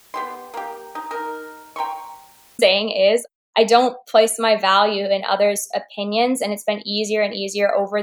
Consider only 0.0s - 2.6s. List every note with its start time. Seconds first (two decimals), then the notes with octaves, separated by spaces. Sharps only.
0.14 B3 G4 C6
0.54 A#3 G4
0.95 D#4
1.11 D#4 A#4
1.76 G5 A#5 C6 C#6